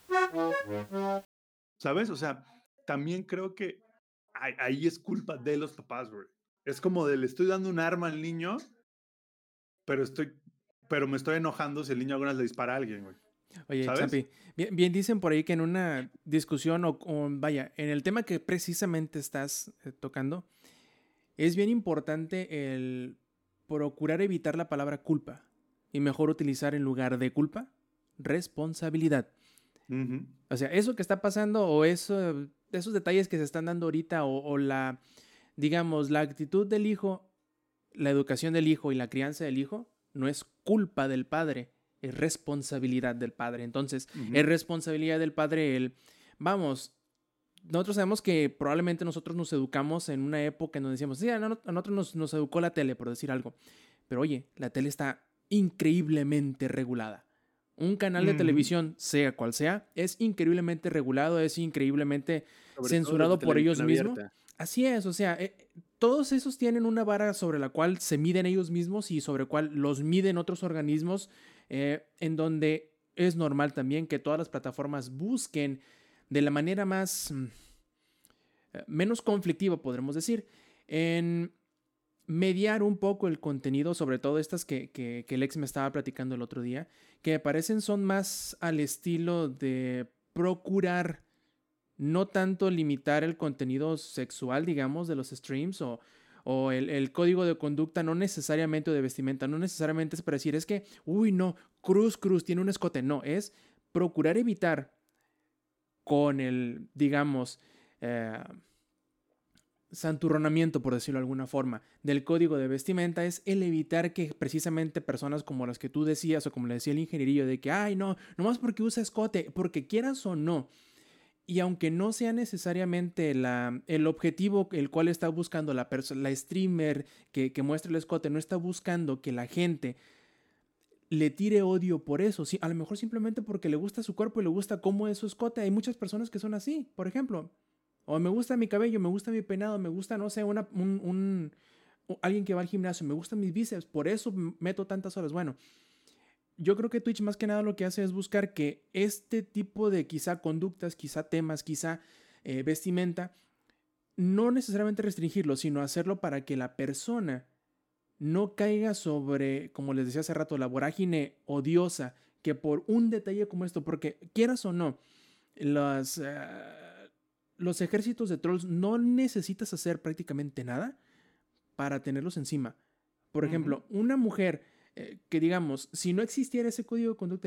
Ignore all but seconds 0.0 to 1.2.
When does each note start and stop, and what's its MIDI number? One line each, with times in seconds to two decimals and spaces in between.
0.11 0.24 66
0.32 0.51 52
0.51 0.60 73
0.64 0.81 44
0.91 1.17 55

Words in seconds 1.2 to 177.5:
¿Sabes? O sea, también creo que ahí, es culpa de los papás, güey. Es como de le estoy dando un arma al niño, pero estoy, pero me estoy enojando si el niño alguna vez le dispara a alguien, güey. Oye, ¿sabes? Champi, bien, bien dicen por ahí que en una discusión o, o vaya, en el tema que precisamente estás eh, tocando, es bien importante el procurar evitar la palabra culpa y mejor utilizar en lugar de culpa responsabilidad. O sea, eso que está pasando o eso, esos detalles que se están dando ahorita o, o la, digamos, la actitud del hijo, la educación del hijo y la crianza del hijo no es culpa del padre, es responsabilidad del padre. Entonces, es responsabilidad del padre el, vamos, nosotros sabemos que probablemente nosotros nos educamos en una época en donde decíamos, sí, a no- a nosotros nos, nos educó la tele, por decir algo. Pero oye, la tele está increíblemente regulada. Un canal de Ujú. televisión, sea cual sea, es increíblemente regulado, es increíblemente Sobre censurado por ellos mismos. abierta. Así es, o sea, eh, todos esos tienen una vara sobre la cual se miden ellos mismos y sobre cual los miden otros organismos, eh, en donde es normal también que todas las plataformas busquen de la manera más mm, eh, menos conflictiva, podremos decir, en mediar un poco el contenido, sobre todo estas que, que, que Lex me estaba platicando el otro día, que me parecen son más al estilo de procurar no tanto limitar el contenido sexual, digamos, de los streams o, o el, el código de conducta, no necesariamente o de vestimenta, no necesariamente es para decir, es que, uy, no, Cruz Cruz tiene un escote, no, es procurar evitar con el, digamos, eh, santurronamiento, por decirlo de alguna forma, del código de vestimenta es el evitar que precisamente personas como las que tú decías o como le decía el ingenierillo de que, ay, no, nomás porque usa escote, porque quieras o no, y aunque no sea necesariamente la, el objetivo el cual está buscando la, la streamer que, que muestra el escote, no está buscando que la gente le tire odio por eso. Sí, a lo mejor simplemente porque le gusta su cuerpo y le gusta cómo es su escote. Hay muchas personas que son así, por ejemplo. O me gusta mi cabello, me gusta mi peinado, me gusta, no sé, una, un, un- alguien que va al gimnasio, me gustan mis bíceps, por eso meto tantas horas. Bueno, yo creo que Twitch más que nada lo que hace es buscar que este tipo de quizá conductas, quizá temas, quizá eh, vestimenta, no necesariamente restringirlo, sino hacerlo para que la persona no caiga sobre, como les decía hace rato, la vorágine odiosa que por un detalle como esto, porque quieras o no, las, eh, los ejércitos de trolls no necesitas hacer prácticamente nada para tenerlos encima. Por ejemplo, una mujer eh, que digamos, si no existiera ese código de conducta,